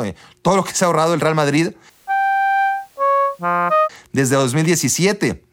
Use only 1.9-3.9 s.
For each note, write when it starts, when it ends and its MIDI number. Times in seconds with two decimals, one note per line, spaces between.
2.09 2.80 79
3.00 3.28 73
3.42 3.69 53
3.70 3.84 75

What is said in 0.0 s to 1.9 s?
Eh, todo lo que se ha ahorrado el Real Madrid